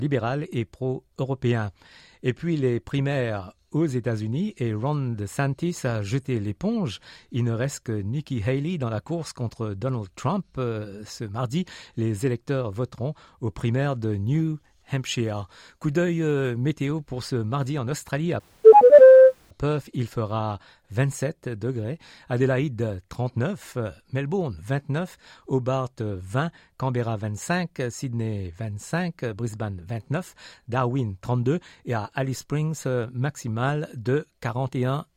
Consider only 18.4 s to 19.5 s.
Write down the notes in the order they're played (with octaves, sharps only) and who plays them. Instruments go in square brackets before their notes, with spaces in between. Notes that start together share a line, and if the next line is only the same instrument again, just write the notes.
[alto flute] A4
G#5
B4
D5
C5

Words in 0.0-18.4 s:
libéral et pro-européen. Et puis les primaires aux États-Unis et Ron DeSantis a jeté l'éponge. Il ne reste que Nikki Haley dans la course contre Donald Trump. Euh, ce mardi, les électeurs voteront aux primaires de New Hampshire. Coup d'œil euh, météo pour ce mardi en Australie. À